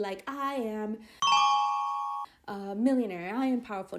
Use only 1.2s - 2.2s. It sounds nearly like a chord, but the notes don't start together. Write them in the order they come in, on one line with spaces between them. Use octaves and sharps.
C#6 A#5 G#5 D6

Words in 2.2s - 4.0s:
a millionaire, I am powerful.